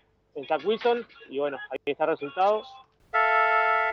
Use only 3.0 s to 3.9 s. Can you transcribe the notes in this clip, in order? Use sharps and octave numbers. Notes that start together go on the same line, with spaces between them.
A4 E5 F5